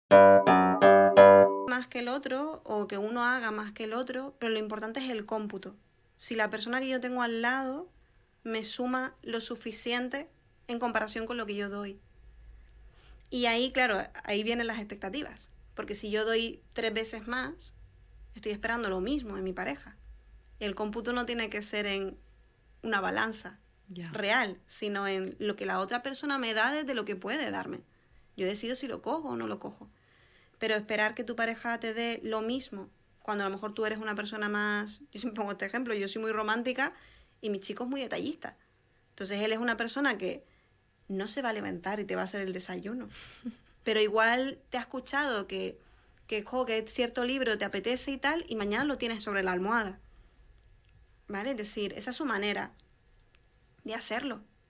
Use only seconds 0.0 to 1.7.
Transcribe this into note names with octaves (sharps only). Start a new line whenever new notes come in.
G2
F#2
G2
G2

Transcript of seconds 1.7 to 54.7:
más que el otro o que uno haga más que el otro, pero lo importante es el cómputo. Si la persona que yo tengo al lado me suma lo suficiente en comparación con lo que yo doy. Y ahí, claro, ahí vienen las expectativas. Porque si yo doy tres veces más, estoy esperando lo mismo en mi pareja. El cómputo no tiene que ser en una balanza real, sino en lo que la otra persona me da desde lo que puede darme. Yo decido si lo cojo o no lo cojo. Pero esperar que tu pareja te dé lo mismo, cuando a lo mejor tú eres una persona más... Yo siempre pongo este ejemplo, yo soy muy romántica y mi chico es muy detallista. Entonces él es una persona que no se va a levantar y te va a hacer el desayuno. Pero igual te ha escuchado que, que, jo, que cierto libro te apetece y tal, y mañana lo tienes sobre la almohada. ¿Vale? Es decir, esa es su manera de hacerlo.